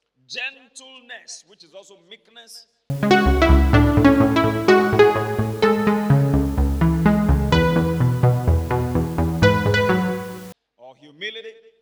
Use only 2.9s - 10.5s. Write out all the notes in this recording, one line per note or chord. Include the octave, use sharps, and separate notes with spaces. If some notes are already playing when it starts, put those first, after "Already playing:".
Already playing: C#3
G#3
F#4
C#2
E4
C#2
A2 D4
A2
C#4
A2
E4
A2
G#3 F#4
A2
G#4
A2
A2
G#3 A4
G#3
C#3
C#2
C#2
E3
G#3
C#2
E2 B4
E2
B2
B2
E2
B2
E2
E2
G#2 B4
G#2
B4
F#3